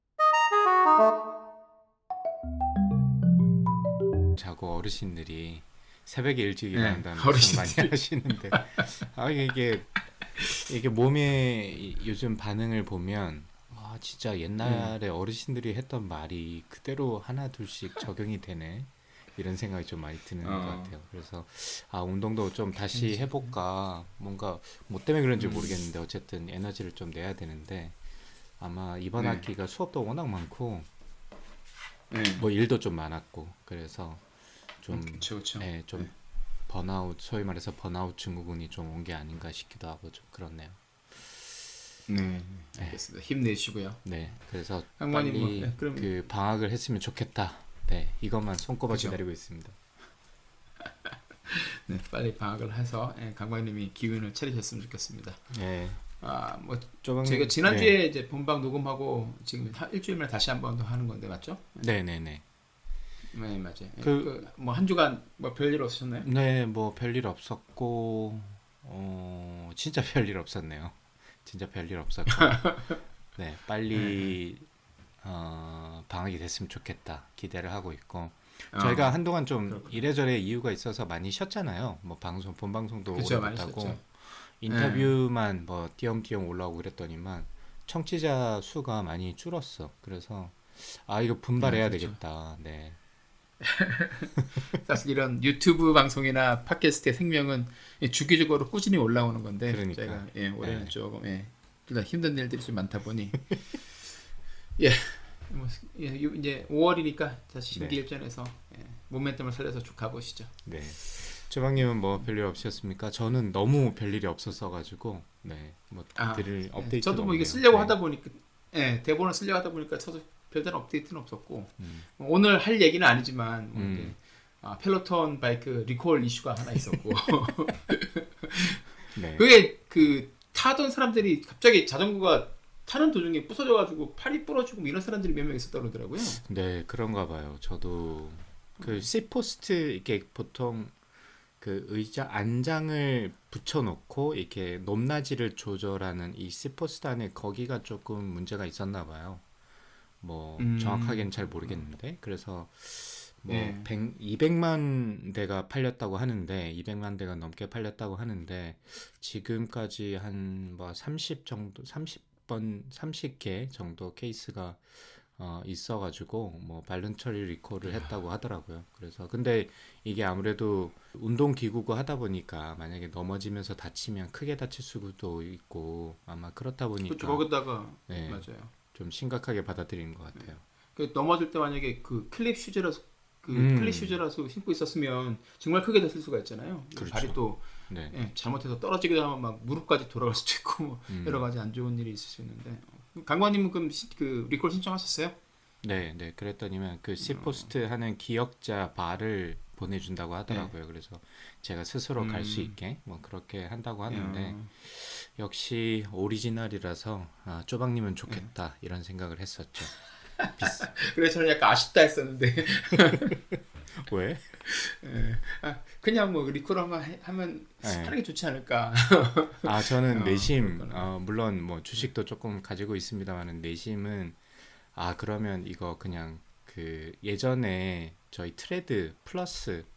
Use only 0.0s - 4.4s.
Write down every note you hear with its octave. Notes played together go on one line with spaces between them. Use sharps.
D#5
A#5
G#4
F#4
D#4
A3
F#5
E5
D2
G5
G3
C3
F3
A#2
B5
D5
G4
F2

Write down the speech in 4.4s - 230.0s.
자고 어르신들이 새벽에 일찍 네, 일어난다는 말씀 많이. 하시는데 아 이게 이게 몸의 이- 요즘 반응을 보면 아 진짜 옛날에 네. 어르신들이 했던 말이 그대로 하나 둘씩 적용이 되네 이런 생각이 좀 많이 드는 것 어. 같아요. 그래서 아 운동도 좀 다시 해볼까 뭔가 뭐 때문에 그런지 음. 모르겠는데 어쨌든 에너지를 좀 내야 되는데 아마 이번 네. 학기가 수업도 워낙 많고 네. 뭐 일도 좀 많았고 그래서 좀 그렇죠, 그렇죠. 예, 좀 네. 번아웃 소위 말해서 번아웃 증후군이 좀온게 아닌가 싶기도 하고 좀 그렇네요. 네, 알겠습니다. 힘내시고요. 네, 그래서 양반님 뭐, 빨리 네, 그럼- 그 방학을 했으면 좋겠다. 네, 이것만 손꼽아 그죠. 기다리고 있습니다. 네, 빨리 방학을 해서 예, 강관님이 기운을 차리셨으면 좋겠습니다. 네, 아, 뭐 조금 제가 지난주에 네, 이제 본방 녹음하고 지금 한 일주일 만에 다시 한번더 하는 건데 맞죠? 네, 네, 네. 네, 맞아요. 그- 그뭐 한 주간 뭐 별일 없으셨나요? 네, 뭐 별일 없었고 어 진짜 별일 없었네요. 진짜 별일 없었고 네 빨리 어 방학이 됐으면 좋겠다 기대를 하고 있고 저희가 어, 한동안 좀 그렇군요. 이래저래 이유가 있어서 많이 쉬었잖아요. 뭐 방송 본 방송도 그쵸, 오래 못하고. 인터뷰만 뭐 띄엄띄엄 올라오고 그랬더니만 청취자 수가 많이 줄었어. 그래서 아 이거 분발해야 네, 그쵸. 되겠다. 네. 사실 이런 유튜브 방송이나 팟캐스트의 생명은 예, 주기적으로 꾸준히 올라오는 건데 그러니까. 제가 예, 올해는 네. 조금 예, 힘든 일들이 좀 많다 보니 예, 뭐, 예, 요- 이제 5월이니까 다시 네. 신기일전에서 예, 모멘텀을 살려서 쭉 가보시죠. 네. 주방님은 뭐 별일 없으셨습니까? 저는 너무 별일이 없었어 가지고 네. 뭐 아, 드릴 예, 업데이트 저도 뭐 이게 쓰려고 하다 보니까 예, 대본을 쓰려고 하다 보니까 저도 별다른 업데이트는 없었고 음. 뭐 오늘 할 얘기는 아니지만 뭐 음. 이제 아, 펠로톤 바이크 리콜 이슈가 하나 있었고 네. 그게 그 타던 사람들이 갑자기 자전거가 타는 도중에 부서져가지고 팔이 부러지고 뭐 이런 사람들이 몇명 있었다고 그러더라고요. 네, 그런가 봐요. 저도 그 seat post 이렇게 보통 그 의자 안장을 붙여놓고 이렇게 높낮이를 조절하는 이 안에 거기가 조금 문제가 있었나 봐요. 뭐 음. 정확하게는 잘 모르겠는데 그래서 뭐 예. 100, 200만 대가 팔렸다고 하는데 200만 대가 넘게 팔렸다고 하는데 지금까지 한뭐30 정도 30번 30개 정도 케이스가 어, 있어가지고 뭐 발른 처리 리콜을 했다고 하더라고요. 그래서 근데 이게 아무래도 운동 기구고 하다 보니까 만약에 넘어지면서 다치면 크게 다칠 수도 있고 아마 그렇다 보니까 그렇죠. 거기다가 네. 맞아요. 좀 심각하게 받아들이는 것 같아요. 그 넘어질 때 만약에 그 클립 슈즈라서 그 음. 클립 슈즈라서 신고 있었으면 정말 크게 다칠 수가 있잖아요. 그렇죠. 발이 또 네. 예, 잘못해서 떨어지기도 하면 막 무릎까지 돌아갈 수도 있고 뭐 음. 여러 가지 안 좋은 일이 있을 수 있는데 강관님은 그럼 시- 그 리콜 신청하셨어요? 네, 네. 그랬더니만 그 음. seat post 하는 기역자 바를 보내준다고 하더라고요. 그래서 제가 스스로 갈수 네. 음. 있게 뭐 그렇게 한다고 하는데 야, 역시 오리지널이라서 아, 쪼박님은 좋겠다 네. 이런 생각을 했었죠. 그래서 저는 약간 아쉽다 했었는데 왜? 예. 아, 그냥 뭐 리콜 한번 해- 하면 네. 하는 게 좋지 않을까. 아 저는 어, 내심. 어, 물론 뭐 주식도 조금 가지고 있습니다만은 내심은 아 그러면 이거 그냥 그 예전에 저희 Tread Plus